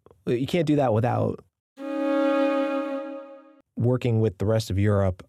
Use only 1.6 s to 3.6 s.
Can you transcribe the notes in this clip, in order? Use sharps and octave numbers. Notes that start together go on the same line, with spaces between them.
C#4 D#4